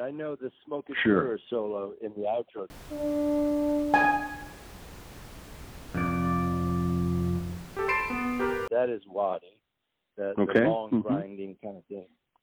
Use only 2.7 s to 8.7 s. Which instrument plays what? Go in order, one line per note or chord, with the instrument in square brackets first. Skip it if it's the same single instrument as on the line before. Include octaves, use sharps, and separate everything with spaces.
[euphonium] D4
[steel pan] G#5
[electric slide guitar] F2 C3 D5
[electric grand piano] G4 A4
B5 C6 A6 C7 D7 E7
B3
G4 A#4 B4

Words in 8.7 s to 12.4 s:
That is Waddy. The, Okay. the long Mhm. grinding kind of thing.